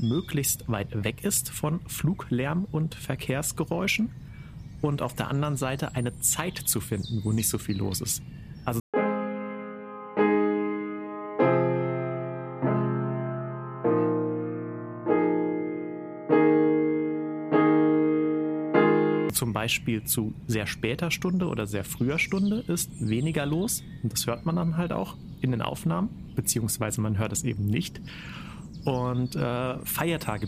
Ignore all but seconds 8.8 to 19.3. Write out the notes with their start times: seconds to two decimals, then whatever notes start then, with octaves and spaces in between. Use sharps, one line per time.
8.94 G#3 C4 G#4
10.17 G#3 D#4 G#4
11.39 C3 F3 C4 G#4
12.62 C3 F3 G#3
13.84 A#2 F3 A#3 D#4
15.06 F3 A#3 D#4 G#4
16.29 D#3 A#3 D#4 G#4
17.52 D#3 A#3 D#4 G#4
18.74 D#3 G#3 F4 G#4